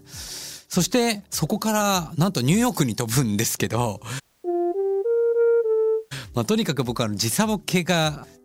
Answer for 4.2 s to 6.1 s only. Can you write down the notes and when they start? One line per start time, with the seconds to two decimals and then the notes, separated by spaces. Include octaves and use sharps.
4.45 F4
4.75 G4
5.05 A#4
5.34 A#4
5.64 A4